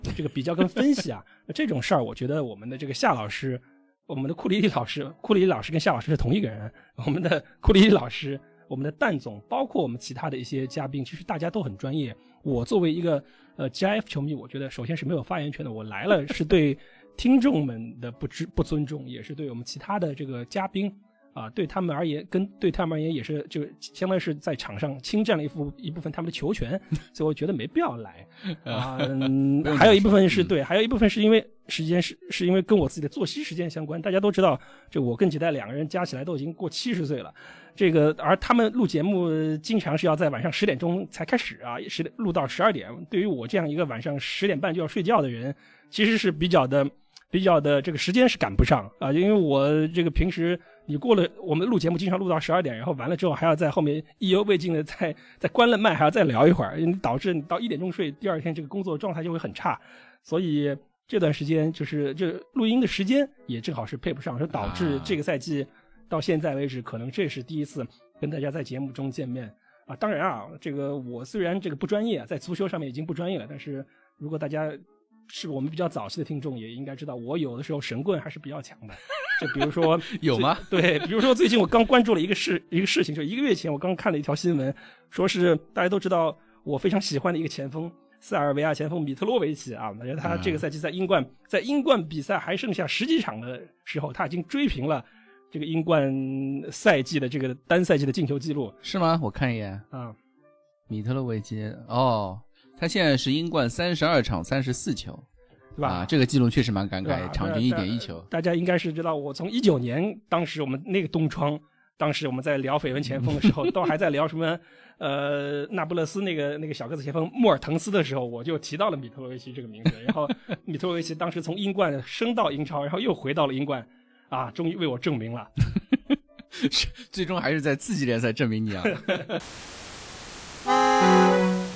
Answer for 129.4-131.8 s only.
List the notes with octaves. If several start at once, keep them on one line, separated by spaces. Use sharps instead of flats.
C4 G#4
F#3 B4